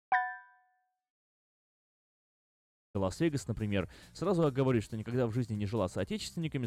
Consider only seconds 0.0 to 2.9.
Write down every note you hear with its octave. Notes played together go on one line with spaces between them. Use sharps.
F#5 B5 G6 A6